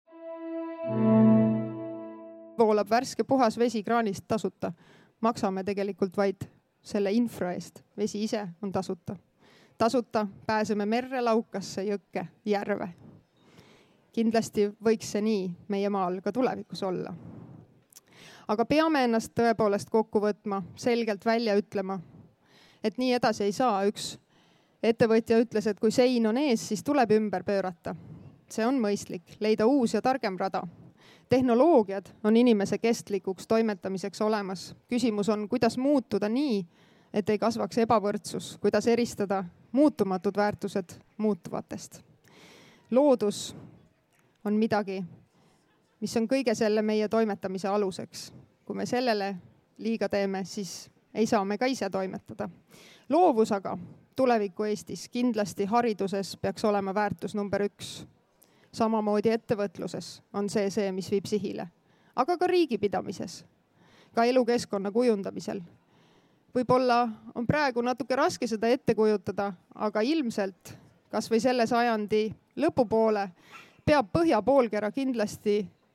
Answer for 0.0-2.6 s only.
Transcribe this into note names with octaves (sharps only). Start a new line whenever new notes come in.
E4
B2 A3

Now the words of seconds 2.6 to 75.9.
voolab värske puhas vesi kraanist tasuta. maksame tegelikult vaid selle infra eest, vesi ise on tasuta tasuta pääseme merre, laukasse, jõkke, järve. kindlasti võiks see nii meie maal ka tulevikus olla. aga peame ennast tõepoolest kokku võtma, selgelt välja ütlema, et nii edasi ei saa. üks ettevõtja ütles, et kui sein on ees, siis tuleb ümber pöörata. see on mõistlik, leida uus ja targem rada tehnoloogiad on inimese kestlikuks toimetamiseks olemas. küsimus on, kuidas muutuda nii, et ei kasvaks ebavõrdsus, kuidas eristada muutumatud väärtused muutuvatest. loodus on midagi, mis on kõige selle meie toimetamise aluseks. kui me sellele liiga teeme, siis ei saa me ka ise toimetada. loovus aga tuleviku Eestis. Kindlasti hariduses peaks olema väärtus number üks. samamoodi ettevõtluses on see see, mis viib sihile, aga ka riigipidamises, ka elukeskkonna kujundamisel. Võib-olla on praegu natuke raske seda ette kujutada, aga ilmselt kasvõi selle sajandi lõpupoole peab põhja poolkera kindlasti